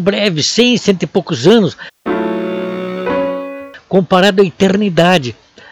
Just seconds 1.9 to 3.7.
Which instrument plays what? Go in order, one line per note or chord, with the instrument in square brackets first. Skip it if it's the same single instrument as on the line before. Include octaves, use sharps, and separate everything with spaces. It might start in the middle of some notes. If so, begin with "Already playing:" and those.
[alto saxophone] F#3 [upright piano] A3 E4 F4
[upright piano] C#4 B4